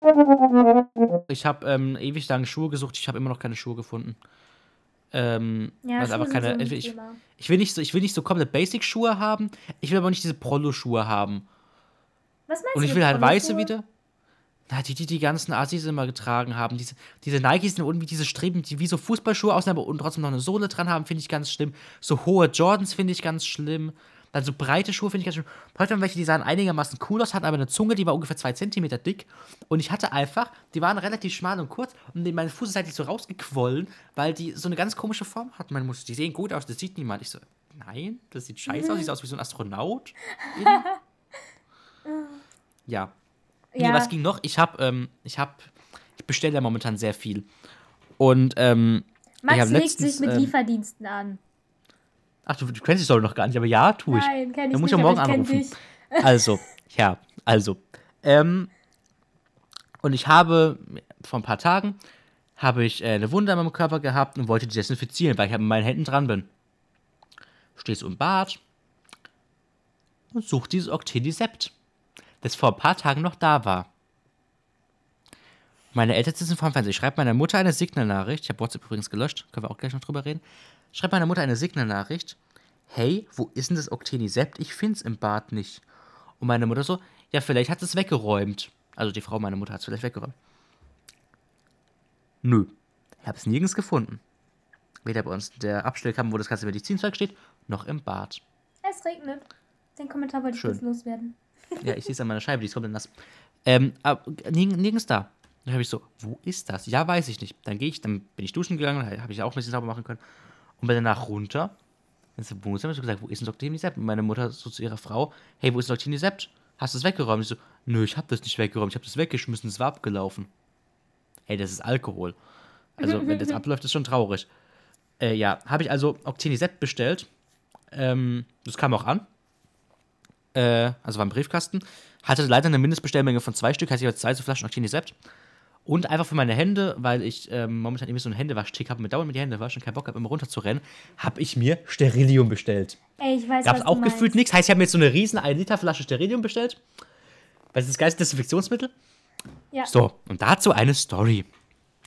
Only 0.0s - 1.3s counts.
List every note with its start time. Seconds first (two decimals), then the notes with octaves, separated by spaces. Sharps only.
0.05 D#4
0.16 D4
0.28 C#4
0.40 C4
0.51 B3
0.61 A#3
0.71 B3
0.99 A#3
1.10 F3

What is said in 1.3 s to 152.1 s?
Ich habe ähm, ewig lang Schuhe gesucht. Ich habe immer noch keine Schuhe gefunden. Ähm, Ja, Schuhe einfach keine. so ich, ich will nicht so, ich will nicht so komplett Basic-Schuhe haben. Ich will aber nicht diese Prollo-Schuhe haben. Was meinst Und du ich mit will halt weiße wieder. Na, die, die die ganzen Assis immer getragen haben. Diese, diese Nikes sind irgendwie diese Streben, die wie so Fußballschuhe aussehen, aber und trotzdem noch eine Sohle dran haben, finde ich ganz schlimm. So hohe Jordans finde ich ganz schlimm. Dann so breite Schuhe finde ich ganz schlimm. Heute haben welche, die sahen einigermaßen cool aus, hatten aber eine Zunge, die war ungefähr zwei Zentimeter dick. Und ich hatte einfach, die waren relativ schmal und kurz und meine Fuß ist halt so rausgequollen, weil die so eine ganz komische Form hatten. Man muss, die sehen gut aus, das sieht niemand. Ich so, nein, das sieht scheiße aus, sieht aus wie so ein Astronaut. ja. Nee, Ja, was ging noch? Ich habe, ähm, ich habe, ich bestelle ja momentan sehr viel. Und, ähm, ich Max legt sich mit ähm, Lieferdiensten an. ach, du, du kennst die Story noch gar nicht, aber ja, tue ich. Nein, kenn ich Dann muss nicht, ich aber morgen ich anrufen. dich. Also, ja, also. Ähm, und ich habe vor ein paar Tagen habe ich äh, eine Wunde an meinem Körper gehabt und wollte die desinfizieren, weil ich halt mit meinen Händen dran bin. Stehe so im Bad und suche dieses Octinisept, das vor ein paar Tagen noch da war. Meine Eltern sitzen vor dem Fernseher. Ich schreibe meiner Mutter eine Signalnachricht. Ich habe WhatsApp übrigens gelöscht. Können wir auch gleich noch drüber reden. Schreibe meiner Mutter eine Signalnachricht. Hey, wo ist denn das Octinisept? Ich find's im Bad nicht. Und meine Mutter so, ja, vielleicht hat es weggeräumt. Also die Frau meiner Mutter hat es vielleicht weggeräumt. Nö. Ich habe es nirgends gefunden. Weder bei uns in der Abstellkammer, wo das ganze Medizinzeug steht, noch im Bad. Es regnet. Den Kommentar wollte ich Schön. kurz loswerden. Ja, ich sehe es an meiner Scheibe, die ist komplett nass. Ähm, aber nirg nirgends da. Dann habe ich so, wo ist das? Ja, weiß ich nicht. Dann gehe ich, dann bin ich duschen gegangen, habe ich auch ein bisschen sauber machen können. Und bin danach runter. Ins Wohnzimmer, so gesagt, wo ist denn Dr. Sept? Und meine Mutter so zu ihrer Frau, hey, wo ist Dr. Sept? Hast du es weggeräumt? Ich so, nö, ich habe das nicht weggeräumt, ich habe das weggeschmissen, es war abgelaufen. Ey, das ist Alkohol. Also, wenn das abläuft, ist schon traurig. Äh, ja, habe ich also Octinisept bestellt. Ähm, das kam auch an. Äh, also war im Briefkasten. Hatte leider eine Mindestbestellmenge von zwei Stück, heißt ich habe zwei so Flaschen Octinisept. Und einfach für meine Hände, weil ich ähm, momentan irgendwie so einen Händewaschtick habe, mit dauernd mit die Hände waschen, keinen Bock habe, immer runterzurennen, habe ich mir Sterilium bestellt. Ey, ich weiß, Gab es was auch du gefühlt nichts. Heißt, ich habe mir jetzt so eine riesen 1 Liter Flasche Sterilium bestellt. Weil das ist das geilste Desinfektionsmittel. Ja. So, und dazu eine Story.